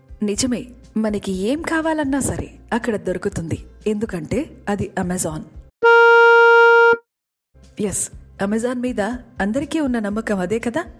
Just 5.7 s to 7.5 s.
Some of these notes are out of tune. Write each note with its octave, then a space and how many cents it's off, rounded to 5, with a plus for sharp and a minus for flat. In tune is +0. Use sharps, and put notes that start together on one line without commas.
A#4 +0